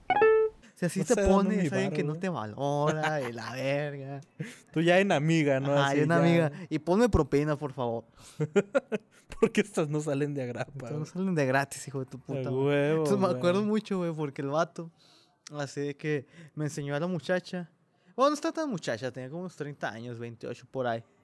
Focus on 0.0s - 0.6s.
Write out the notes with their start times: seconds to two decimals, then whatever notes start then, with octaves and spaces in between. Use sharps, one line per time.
0.10 F#5
0.16 G#5
0.22 A4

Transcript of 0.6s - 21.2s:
Si así No te pones, es alguien que no te valora y la verga. Tú ya en amiga, ¿no? Una ya- amiga. Y ponme propina, por favor. Porque estas no salen de agrapa. Entonces, no salen de gratis, hijo de tu puta. huevo, Entonces me acuerdo mucho, güey, porque el vato, así de que me enseñó a la muchacha. Bueno, no está tan muchacha, tenía como unos 30 años, 28 por ahí.